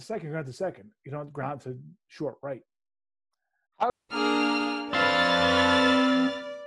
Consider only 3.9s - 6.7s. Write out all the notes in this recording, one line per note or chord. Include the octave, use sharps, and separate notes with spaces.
A#3 D4 G#4 F6
C4 B4 D5 F5 F6 A6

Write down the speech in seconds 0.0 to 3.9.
to second, ground to second. You don't ground to short right. How